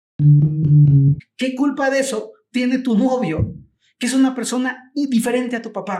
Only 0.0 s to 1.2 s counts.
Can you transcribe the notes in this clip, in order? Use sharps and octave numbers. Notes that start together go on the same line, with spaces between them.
D3
D#3
D3
C#3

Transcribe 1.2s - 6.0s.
¿qué culpa de eso tiene tu novio? Que es una persona diferente a tu papá.